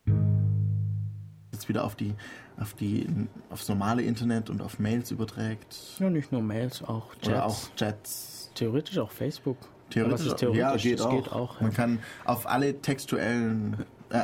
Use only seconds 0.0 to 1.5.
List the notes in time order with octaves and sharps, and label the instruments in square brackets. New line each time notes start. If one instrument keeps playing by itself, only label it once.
[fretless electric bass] G#2 D#3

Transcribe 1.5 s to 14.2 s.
jetzt wieder auf die, auf die, aufs normale Internet und auf Mails überträgt? Ja, nicht nur Mails, auch Chats. Oder auch Chats. Theoretisch auch Facebook. Theoretisch, Was ist theoretisch? ja, geht das auch. geht auch. Ja. Man kann auf alle textuellen, äh,